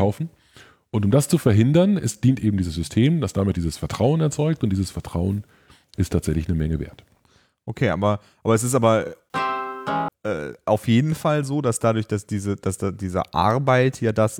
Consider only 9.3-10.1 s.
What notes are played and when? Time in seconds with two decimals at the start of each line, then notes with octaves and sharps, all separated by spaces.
9.34 C4 G4 C5 E5
9.87 E3 G#3 C#4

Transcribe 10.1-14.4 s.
äh, auf jeden Fall so, dass dadurch, dass diese, dass da diese Arbeit ja das